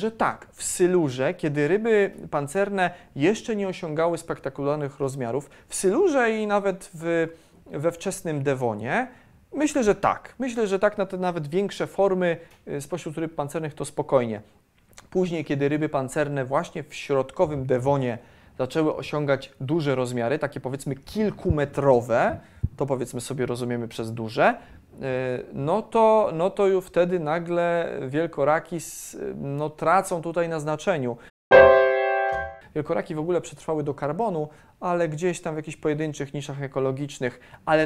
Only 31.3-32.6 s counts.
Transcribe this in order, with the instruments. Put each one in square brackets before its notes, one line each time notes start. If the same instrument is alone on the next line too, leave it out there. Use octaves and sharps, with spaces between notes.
[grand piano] G4 C5 C#5 E5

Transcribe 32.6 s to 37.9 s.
Wielkoraki w ogóle przetrwały do karbonu, ale gdzieś tam w jakichś pojedynczych niszach ekologicznych, ale